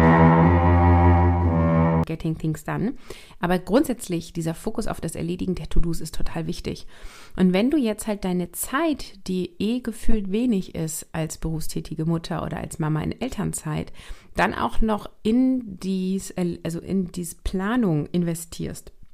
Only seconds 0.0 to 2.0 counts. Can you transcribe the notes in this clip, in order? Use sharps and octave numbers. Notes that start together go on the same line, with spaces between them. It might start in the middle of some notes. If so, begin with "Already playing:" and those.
Already playing: E2
F2
E2